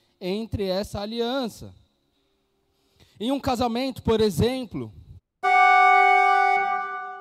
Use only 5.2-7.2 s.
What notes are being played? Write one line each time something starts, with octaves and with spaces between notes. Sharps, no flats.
G4 F#5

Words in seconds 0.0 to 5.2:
entre essa aliança. Em um casamento, por exemplo,